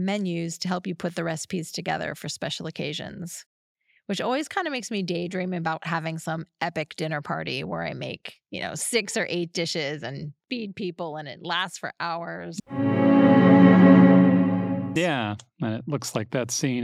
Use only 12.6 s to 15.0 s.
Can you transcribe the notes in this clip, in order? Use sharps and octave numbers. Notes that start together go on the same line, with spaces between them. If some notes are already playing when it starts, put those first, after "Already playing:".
A2 C3 F#3 C4 C#4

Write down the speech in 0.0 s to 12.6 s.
menus to help you put the recipes together for special occasions, which always kind of makes me daydream about having some epic dinner party where I make, you know, six or eight dishes and feed people and it lasts for hours.